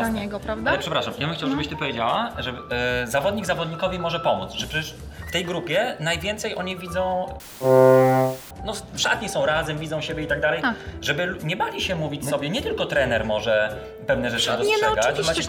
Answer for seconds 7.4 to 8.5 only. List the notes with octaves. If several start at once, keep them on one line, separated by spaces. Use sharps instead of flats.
C3